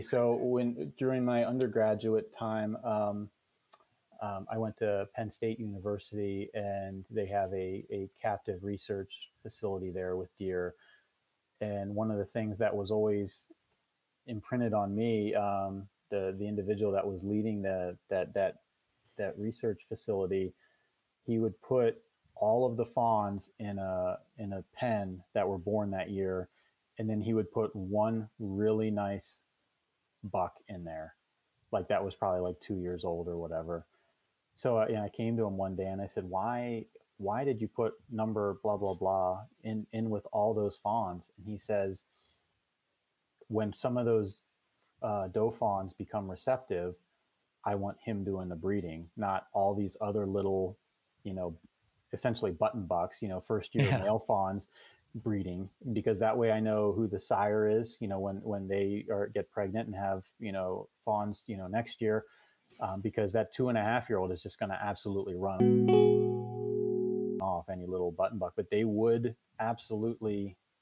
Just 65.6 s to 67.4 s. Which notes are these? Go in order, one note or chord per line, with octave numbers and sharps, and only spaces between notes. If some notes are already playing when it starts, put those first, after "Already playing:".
Already playing: A#2 G#3 B3 F#4
F#4
G#4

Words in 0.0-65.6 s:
So when during my undergraduate time. Um, um, I went to Penn State University, and they have a, a captive research facility there with deer. And one of the things that was always imprinted on me, um, the the individual that was leading the that that that research facility, he would put all of the fawns in a in a pen that were born that year, and then he would put one really nice buck in there, like that was probably like two years old or whatever. So uh, I came to him one day and I said, "Why why did you put number blah blah blah in in with all those fawns?" And he says, "When some of those uh, doe fawns become receptive, I want him doing the breeding, not all these other little, you know, essentially button bucks, you know, first year Yeah. male fawns breeding because that way I know who the sire is. You know, when when they are get pregnant and have you know fawns, you know, next year, um, because that two and a half year old is just going to absolutely run